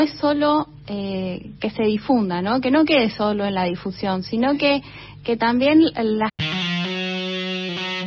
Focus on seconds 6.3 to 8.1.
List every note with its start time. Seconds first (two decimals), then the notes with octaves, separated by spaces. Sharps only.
6.40 D#3
6.52 F#3
6.62 F3
6.84 F#3
7.69 F3
7.77 F#3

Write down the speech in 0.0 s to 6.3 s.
es solo eh, que se difunda, ¿no? Que no quede solo en la difusión, sino que, que también la